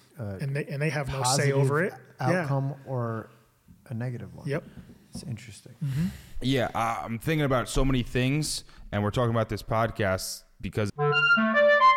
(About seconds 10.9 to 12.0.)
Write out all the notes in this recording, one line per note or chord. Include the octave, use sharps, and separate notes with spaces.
D3
F6
A3
D5
C6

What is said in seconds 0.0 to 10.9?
a and they and they have no say over it. outcome or a negative one. Yep. It's interesting. Mm-hmm. Yeah, I- I'm thinking about so many things, and we're talking about this podcast because,